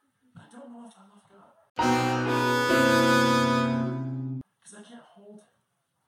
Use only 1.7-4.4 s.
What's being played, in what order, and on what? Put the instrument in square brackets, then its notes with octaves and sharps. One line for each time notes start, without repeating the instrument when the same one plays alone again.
[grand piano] B2 A#5 [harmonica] C4 [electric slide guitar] D#4 F#4 B4
[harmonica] B3 [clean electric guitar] C#4 E4 G#4
[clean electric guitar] C3 C#4 [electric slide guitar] A#3 F#4 [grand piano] C4 E4